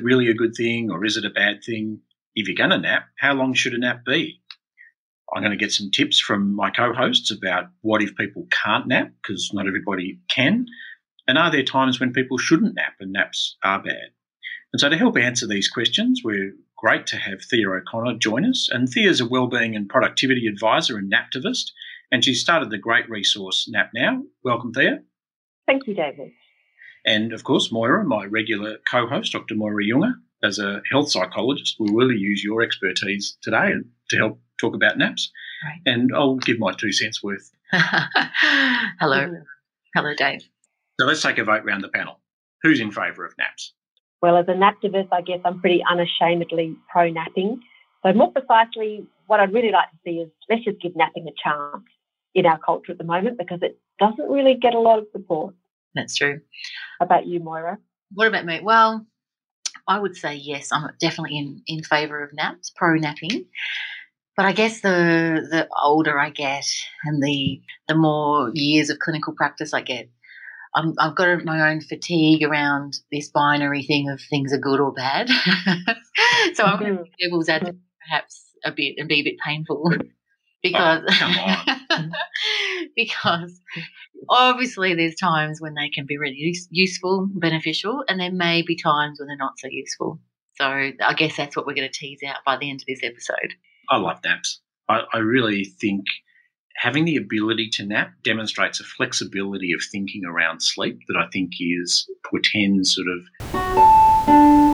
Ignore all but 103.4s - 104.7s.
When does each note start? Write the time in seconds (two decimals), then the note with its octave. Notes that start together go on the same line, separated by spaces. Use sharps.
103.54 F#4
103.77 A5
104.28 D4